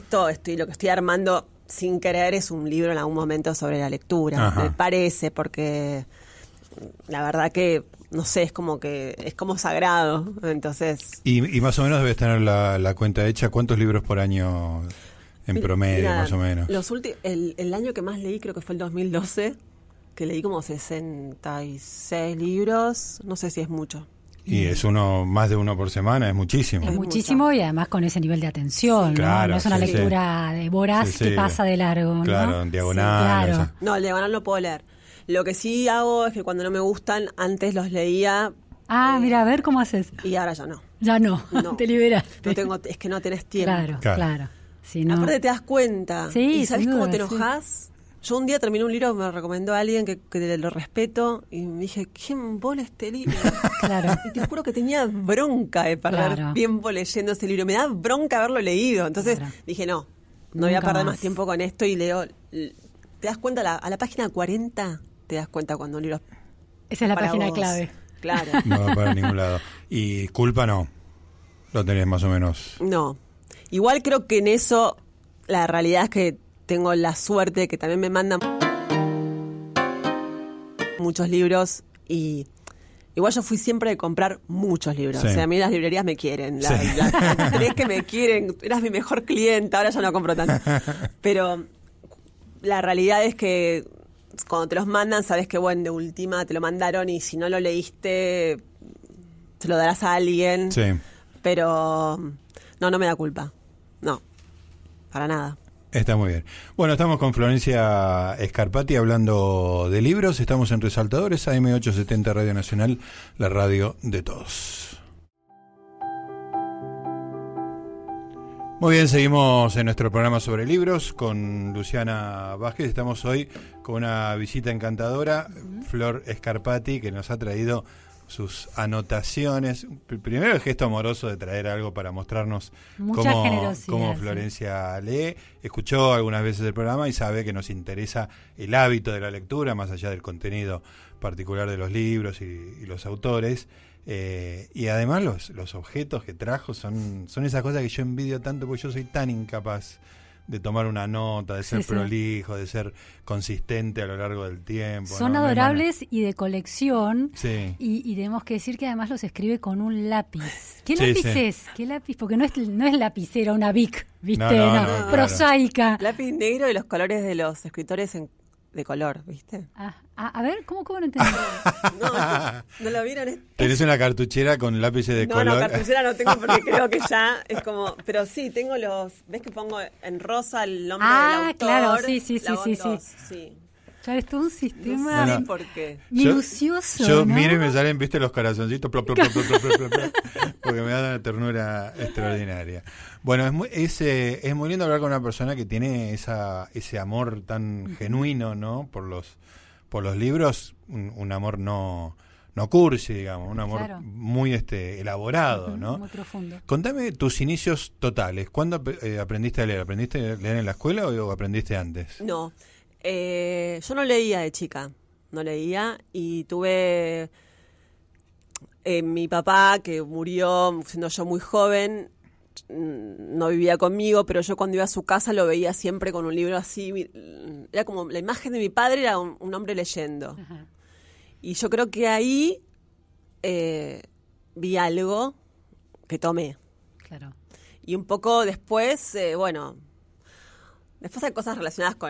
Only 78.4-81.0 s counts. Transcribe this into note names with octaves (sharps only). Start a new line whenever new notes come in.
A#3 C#4
B3 E4 F4 D5
D#3 G3 A#5
C4 F4 G4 C#5 D5 F#5
C4 D#4 D#5
A#4 D5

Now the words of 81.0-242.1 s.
muchos libros y igual yo fui siempre de comprar muchos libros. Sí. O sea, a mí las librerías me quieren. La, Sí. que me quieren, eras mi mejor cliente, ahora ya no compro tanto. Pero la realidad es que cuando te los mandan, sabes que bueno, de última te lo mandaron y si no lo leíste, se lo darás a alguien. Sí. Pero no, no me da culpa. No, para nada. Está muy bien. Bueno, estamos con Florencia Escarpati hablando de libros. Estamos en Resaltadores, AM870 Radio Nacional, la radio de todos. Muy bien, seguimos en nuestro programa sobre libros con Luciana Vázquez. Estamos hoy con una visita encantadora, Flor Escarpati, que nos ha traído sus anotaciones. Pr- Primero el gesto amoroso de traer algo para mostrarnos Mucha cómo, sí. Florencia lee. Escuchó algunas veces el programa y sabe que nos interesa el hábito de la lectura, más allá del contenido particular de los libros y, y los autores. Eh, y además los, los objetos que trajo son, son esas cosas que yo envidio tanto porque yo soy tan incapaz de tomar una nota, de ser Sí, sí. prolijo, de ser consistente a lo largo del tiempo. Son ¿no? No hay adorables y de colección. Sí. Y, y tenemos que decir que además los escribe con un lápiz. ¿Qué Sí, lápiz sí. es? ¿Qué lápiz? Porque no es, no es lapicera, una Bic, ¿viste? No, no, No, no, claro. prosaica. Lápiz negro y los colores de los escritores en- de color, ¿viste? Ah, ah, a ver, ¿cómo, cómo no entendí? No, no, ¿no lo vieron. Es- Tenés una cartuchera con lápices de no, color. no, cartuchera no tengo porque creo que ya es como. Pero sí, tengo los. ¿Ves que pongo en rosa el nombre Ah, del autor? claro, sí, sí, sí, sí. sí. Ya es todo un No sistema sé Bueno. por qué. minucioso. Yo ¿no? miro y me salen, viste, los corazoncitos, plop, plop, plop, plop, plop, plop, plop, porque me da una ternura extraordinaria. Bueno, es muy, es, eh, es muy lindo hablar con una persona que tiene esa, ese amor tan genuino, ¿no? Por los, por los libros, un, un amor no, no cursi, digamos, un amor Claro. muy este, elaborado, ¿no? Muy profundo. Contame tus inicios totales. ¿Cuándo eh, aprendiste a leer? ¿Aprendiste a leer en la escuela o aprendiste antes? No. Eh, yo no leía de chica. No leía y tuve. eh, mi papá, que murió siendo yo muy joven, mm, no vivía conmigo, pero yo cuando iba a su casa lo veía siempre con un libro así. Era como la imagen de mi padre era un, un hombre leyendo. Ajá. Y yo creo que ahí eh, vi algo que tomé. Claro. Y un poco después, eh, bueno, después hay cosas relacionadas con